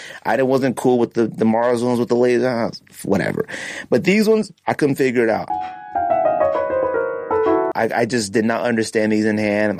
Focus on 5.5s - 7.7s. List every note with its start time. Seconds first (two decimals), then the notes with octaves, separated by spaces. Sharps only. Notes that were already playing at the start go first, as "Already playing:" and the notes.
Already playing: F#5 G#5
5.95 F5 G5
6.10 E5 F#5
6.25 D#5 F5
6.40 C#5 D#5
6.55 B4 C#5
6.70 C5
6.83 B4
6.94 A#4 C5
7.31 A4 B4
7.46 E4 F#4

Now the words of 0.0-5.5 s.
I wasn't cool with the, the Mars ones with the laser. Whatever. But these ones, I couldn't figure it out.